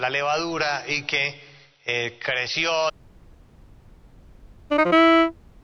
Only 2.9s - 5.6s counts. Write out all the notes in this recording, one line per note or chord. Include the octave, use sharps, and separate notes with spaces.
D4
D#4
F3
E4